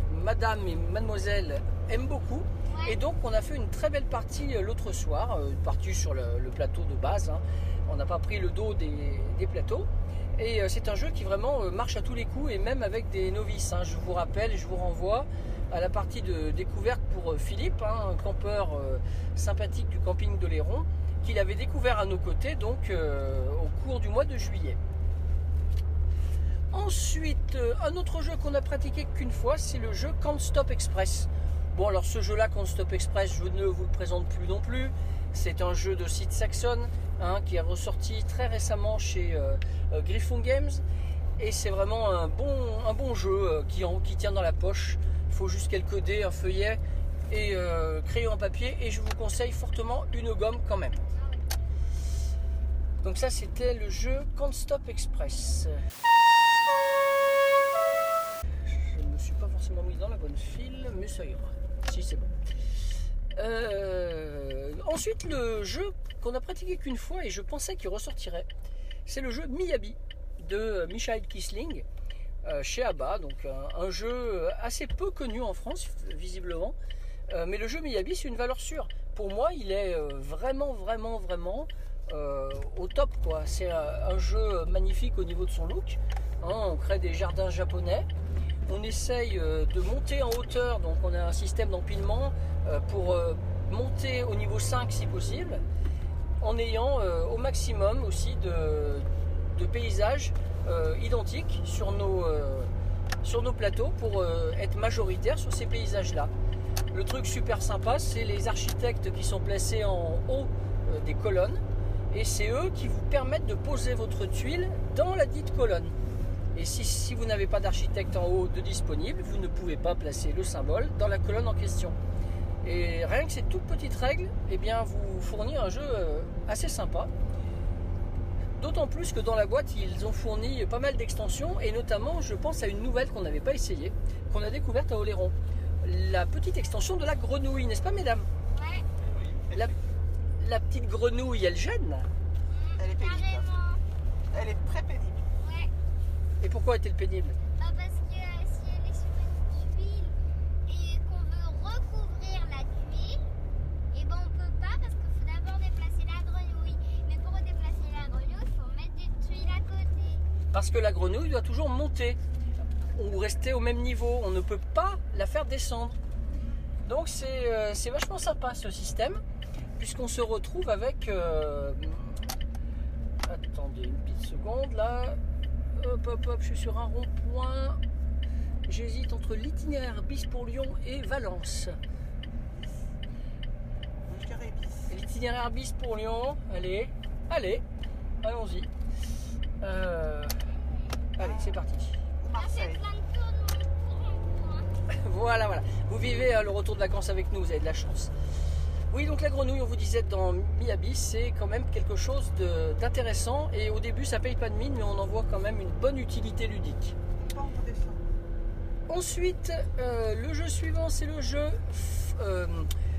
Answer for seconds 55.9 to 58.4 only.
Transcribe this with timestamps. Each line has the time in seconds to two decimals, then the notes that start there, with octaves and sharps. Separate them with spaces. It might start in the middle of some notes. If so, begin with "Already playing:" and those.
56.05 A#5
56.69 C#5
57.75 E5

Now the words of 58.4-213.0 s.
Je ne me suis pas forcément mis dans la bonne file, mais ça ira. Si c'est bon. Euh, ensuite le jeu qu'on a pratiqué qu'une fois et je pensais qu'il ressortirait, c'est le jeu Miyabi de Michael Kisling euh, chez ABBA. Donc un, jeu assez peu connu en France visiblement. Euh, mais le jeu Miyabi c'est une valeur sûre. Pour moi il est euh, vraiment vraiment vraiment euh, au top quoi. C'est un, un jeu magnifique au niveau de son look. Hein, on crée des jardins japonais. On essaye euh, de monter en hauteur, donc on a un système d'empilement euh, pour euh, monter au niveau 5 si possible, en ayant euh, au maximum aussi de, de paysages euh, identiques sur nos, euh, sur nos plateaux pour euh, être majoritaire sur ces paysages-là. Le truc super sympa, c'est les architectes qui sont placés en haut euh, des colonnes et c'est eux qui vous permettent de poser votre tuile dans la dite colonne. Et si, vous n'avez pas d'architecte en haut de disponible, vous ne pouvez pas placer le symbole dans la colonne en question. Et rien que ces toutes petites règles, eh bien, vous fournit un jeu euh, assez sympa. D'autant plus que dans la boîte, ils ont fourni pas mal d'extensions, et notamment, je pense à une nouvelle qu'on n'avait pas essayée, qu'on a découverte à Oléron. La petite extension de la grenouille, n'est-ce pas, mesdames Ouais, la, la petite grenouille, elle gêne. Elle est pénible. carrément. Elle est très pénible. Ouais. Et pourquoi est-elle pénible? Bah parce que euh, si elle est sur une tuile et qu'on veut recouvrir la tuile, et ben on peut pas parce qu'il faut d'abord déplacer la grenouille. Mais pour déplacer la grenouille, il faut mettre des tuiles à côté. Parce que la grenouille doit toujours monter ou rester au même niveau. On ne peut pas la faire descendre. Donc c'est euh, vachement sympa ce système. puisqu'on se retrouve avec. euh, Attendez une petite seconde là. Hop hop hop, je suis sur un rond-point. J'hésite entre l'itinéraire bis pour Lyon et Valence. L'itinéraire bis pour Lyon, allez, allez, allons-y. Euh, Allez, c'est parti. Marseille. Voilà, voilà. Vous vivez euh, le retour de vacances avec nous, vous avez de la chance. Oui, donc la grenouille, on vous disait dans Miyabi, c'est quand même quelque chose de- d'intéressant. Et au début, ça paye pas de mine, mais on en voit quand même une bonne utilité ludique. Ensuite, euh, le jeu suivant, c'est le jeu f- euh,